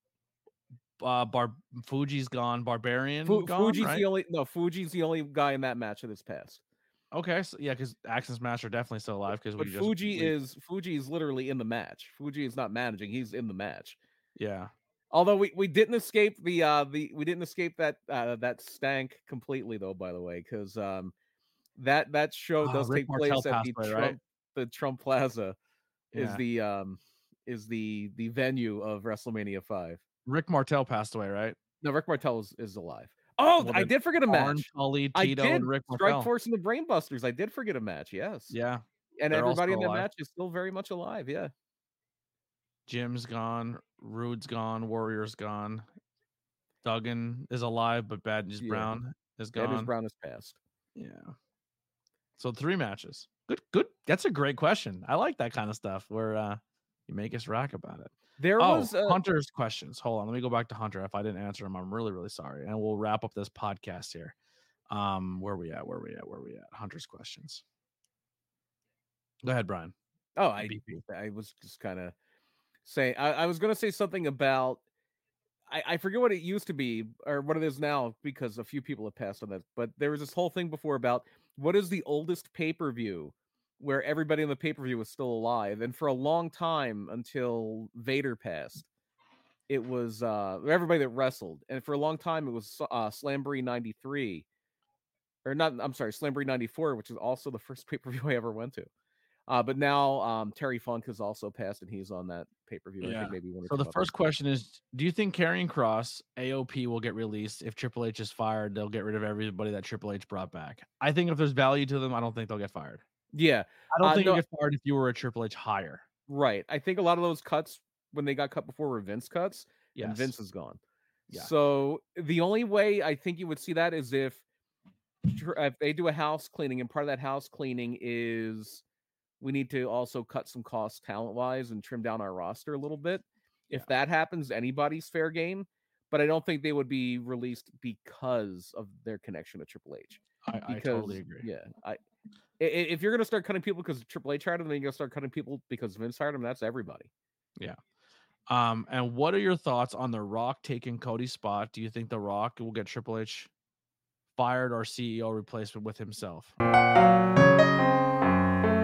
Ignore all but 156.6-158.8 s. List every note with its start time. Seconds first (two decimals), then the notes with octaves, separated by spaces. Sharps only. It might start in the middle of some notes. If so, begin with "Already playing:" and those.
Already playing: A#2 C4
156.74 F#5
156.95 F#3 F5
157.36 C#3 C#5
157.59 D#5
157.79 C4
158.22 F#2
158.64 A3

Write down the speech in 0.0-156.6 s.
Uh, Bar Fuji's gone. Barbarian Fu- gone. Fuji's right? the only no. Fuji's the only guy in that match that is passed. Okay, so yeah, because Axe Smash are definitely still alive because we But just Fuji we- is Fuji is literally in the match. Fuji is not managing; he's in the match. yeah. Although we, we didn't escape the uh the we didn't escape that uh that stank completely though. By the way, because um that that show Ah, does Rick take Martel place at the away, Trump right? the Trump Plaza is Yeah. the um is the the venue of WrestleMania five. Rick Martel passed away, right? No, Rick Martel is, is alive. Oh, Well, I did forget a match. Tully, I did. and Rick Strike Force and the Brainbusters. I did forget a match. Yes. Yeah, And everybody in alive. match is still very much alive. Yeah. Jim's gone. Rude's gone. Warrior's gone. Duggan is alive, but Bad News Yeah. Brown is gone. Bad News. Brown is passed. Yeah. So three matches. Good, good. That's a great question. I like that kind of stuff where uh you make us rack about it. There oh, was uh, Hunter's questions. Hold on, let me go back to Hunter. If I didn't answer him, I'm really, really sorry. And we'll wrap up this podcast here. Um, where we at? Where we at? Where we at? Hunter's questions. Go ahead, Brian. Oh, I BP. I was just kind of saying I, I was going to say something about I, I forget what it used to be or what it is now because a few people have passed on that. But there was this whole thing before about what is the oldest pay per view where everybody in the pay per view was still alive, and for a long time until Vader passed, it was uh everybody that wrestled, and for a long time it was uh Slamboree '93. Or not, I'm sorry, Slamboree 94, which is also the first pay per view I ever went to. Uh, but now um, Terry Funk has also passed, and he's on that pay per view. I Yeah. think maybe So the first question is: Do you think Karrion Kross AOP will get released if Triple H is fired? They'll get rid of everybody that Triple H brought back. I think if there's value to them, I don't think they'll get fired. Yeah, I don't Uh, think no- you'll get fired if you were a Triple H hire. right. I think a lot of those cuts when they got cut before were Vince cuts, Yes. and Vince is gone. Yeah. So the only way I think you would see that is if if they do a house cleaning, and part of that house cleaning is we need to also cut some costs talent wise and trim down our roster a little bit. If that happens, anybody's fair game. But I don't think they would be released because of their connection to Triple H. I, I totally agree. yeah, I if you're gonna start cutting people because Triple H hired them, then you're gonna start cutting people because Vince hired them. That's everybody. Yeah. Um, and what are your thoughts on The Rock taking Cody's spot? Do you think The Rock will get Triple H fired or CEO replacement with himself?